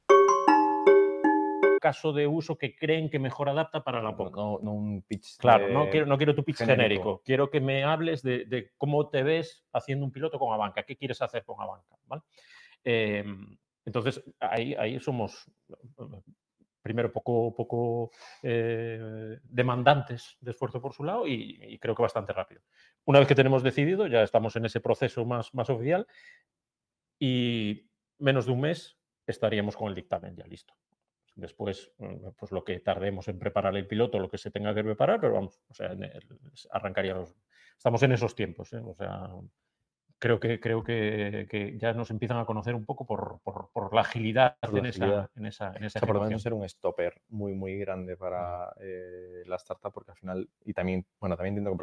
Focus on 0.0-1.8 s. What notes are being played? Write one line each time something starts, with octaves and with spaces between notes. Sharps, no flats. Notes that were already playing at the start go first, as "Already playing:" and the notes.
G4 C#5 C#6
C6
D#4 A#5
G4 C#5
D#4
G4 C#5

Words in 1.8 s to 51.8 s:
caso de uso que creen que mejor adapta para la POC. No, un pitch. Claro, no, quiero, no quiero tu pitch genérico. Quiero que me hables de, cómo te ves haciendo un piloto con Abanca, qué quieres hacer con Abanca, ¿vale? Em, entonces, ahí, ahí somos, primero, poco, poco eh, demandantes de esfuerzo por su lado y, creo que bastante rápido. Una vez que tenemos decidido, ya estamos en ese proceso más, más oficial y menos de un mes estaríamos con el dictamen ya listo. Después, pues lo que tardemos en preparar el piloto, lo que se tenga que preparar, pero vamos, o sea, arrancaría Estamos en esos tiempos, ¿eh? o sea, creo que, creo que, ya nos empiezan a conocer un poco por, la agilidad, en, Esa, en esa, en esa por lo menos ser un stopper muy, muy grande para eh, la startup, porque al final, y también, bueno, también entiendo que